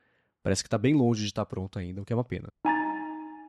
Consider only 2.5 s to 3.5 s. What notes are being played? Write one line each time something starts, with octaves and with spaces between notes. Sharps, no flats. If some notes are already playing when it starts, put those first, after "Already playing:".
D#4 G#5 A#5 A6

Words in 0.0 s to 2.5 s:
parece que tá bem longe de estar tá pronto ainda, o que é uma pena,